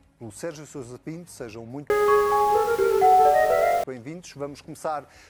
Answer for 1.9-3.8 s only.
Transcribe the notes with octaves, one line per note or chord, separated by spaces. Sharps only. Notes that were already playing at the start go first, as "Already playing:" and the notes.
Already playing: G#4 C#5
C#6
G#5
G#4
A4 B4
A#4
G4 A#4
A4
A4 F#5
A4
D5
D#5
B4 E5
F5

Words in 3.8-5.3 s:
bem-vindos. Vamos começar